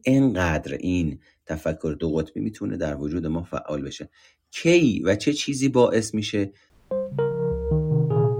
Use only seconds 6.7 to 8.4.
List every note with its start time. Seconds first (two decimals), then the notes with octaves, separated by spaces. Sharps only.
6.91 G3 C5
7.12 C#3
7.19 A#4
7.31 F3
7.51 C#2
7.71 D#3
7.91 C3
8.10 A#2 G#4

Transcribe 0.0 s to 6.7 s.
انقدر این تفکر دو قطبی می‌تونه در وجود ما فعال بشه. کی و چه چیزی باعث میشه